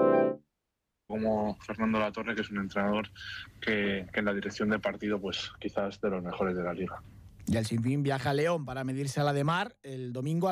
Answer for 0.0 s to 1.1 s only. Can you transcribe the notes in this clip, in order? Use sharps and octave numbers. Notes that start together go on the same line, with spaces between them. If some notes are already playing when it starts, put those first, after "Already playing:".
Already playing: D2 C3 E3 G3 C4
G5